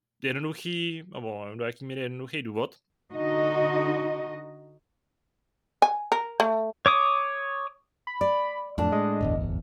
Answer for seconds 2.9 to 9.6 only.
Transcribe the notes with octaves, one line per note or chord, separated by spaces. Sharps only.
D3 D#4 F#4 D#5
G#5
A#4
A3
C#5 D6 D#6
B5
D5
F2 A2 D4 A5
G#3 D#5
D1 G1 E2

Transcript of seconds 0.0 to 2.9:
jednoduchý, nebo do jaký míry jednoduchý důvod.